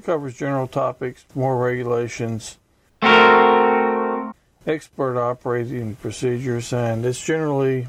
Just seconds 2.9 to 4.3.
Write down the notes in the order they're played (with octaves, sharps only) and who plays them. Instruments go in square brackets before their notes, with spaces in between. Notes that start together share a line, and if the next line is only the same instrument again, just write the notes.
[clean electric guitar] A3 C4 F#4 A#4